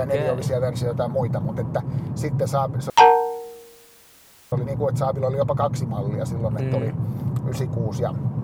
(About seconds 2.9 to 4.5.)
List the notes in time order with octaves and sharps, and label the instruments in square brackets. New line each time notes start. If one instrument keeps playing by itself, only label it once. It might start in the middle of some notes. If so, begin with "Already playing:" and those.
[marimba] A#4 F#5 A5 A#5